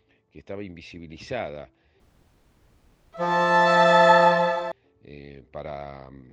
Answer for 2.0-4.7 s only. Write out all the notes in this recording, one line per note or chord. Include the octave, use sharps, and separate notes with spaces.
F3 E5 A5